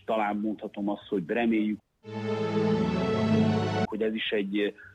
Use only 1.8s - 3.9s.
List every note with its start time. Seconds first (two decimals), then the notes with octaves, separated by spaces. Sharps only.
2.01 A2 G#3 A4
2.34 A2 E3 G#3 A4
2.67 E2 C3 F#3 A3 E5
3.00 G#2 D#3 A3 E5
3.33 G#2 F#3 A3 F#5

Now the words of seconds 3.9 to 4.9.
hogy ez is egy,